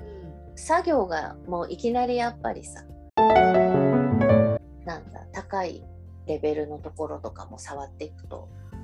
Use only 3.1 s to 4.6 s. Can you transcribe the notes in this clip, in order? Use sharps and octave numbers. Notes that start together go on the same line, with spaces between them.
A3 A5
E5
F#3 F#5
F#3 E5
C#3
B3
A2
C#5
A2 D5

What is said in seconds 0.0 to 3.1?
うん、作業がもういきなりやっぱりさ